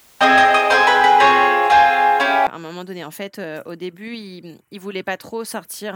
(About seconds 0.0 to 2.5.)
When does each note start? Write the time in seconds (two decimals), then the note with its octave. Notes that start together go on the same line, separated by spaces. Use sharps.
0.21 C4 E4 G#4 D#5 D#6
0.38 D#5 D#6
0.54 D#5 D#6
0.70 C4 E4 G#4 C5 C6
0.87 B4 B5
1.04 B4 B5
1.20 C4 F4 G#4 C#5 C#6
1.70 C4 F4 G#4
2.20 C#4 E4 G4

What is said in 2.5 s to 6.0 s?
à un moment donné. En fait, au début, il, il voulait pas trop sortir